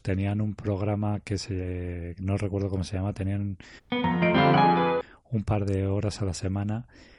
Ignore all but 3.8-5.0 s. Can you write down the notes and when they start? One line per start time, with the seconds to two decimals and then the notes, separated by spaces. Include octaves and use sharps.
3.92 B3
4.04 F2 A#5
4.22 F3 A3 D#5 D7
4.34 F2 D3 G3 C4 F4
4.54 F2 G#4 F#5 G#5
4.77 B4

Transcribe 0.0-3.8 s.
Tenían un programa que se, no recuerdo cómo se llama, tenían